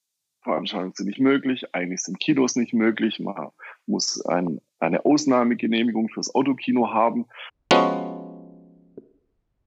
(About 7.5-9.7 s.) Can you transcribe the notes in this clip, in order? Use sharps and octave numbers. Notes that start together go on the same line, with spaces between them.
F3 G#3 B3 C#4 F#4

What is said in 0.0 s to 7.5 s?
Veranstaltungen sind nicht möglich, eigentlich sind Kinos nicht möglich, man muss ein, eine Ausnahmegenehmigung fürs Autokino haben.